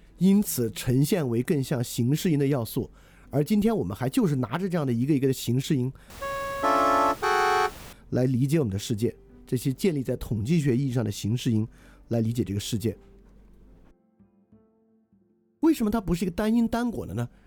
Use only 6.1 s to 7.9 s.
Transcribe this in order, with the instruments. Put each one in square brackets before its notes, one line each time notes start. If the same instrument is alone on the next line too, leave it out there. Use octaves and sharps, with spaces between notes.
[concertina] C#5
C#4 D4 F4 A4 E5
F#4 G#4 A4 F#5 G5